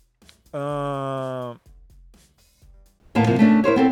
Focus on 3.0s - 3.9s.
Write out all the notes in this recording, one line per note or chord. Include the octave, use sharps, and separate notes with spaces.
D#2 A2 A#3 B3 B4 A5
C3 F3 A#3
A3 C#4 D4
E4 A#4 C5 C#5
B3 C4 A4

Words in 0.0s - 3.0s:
ahn,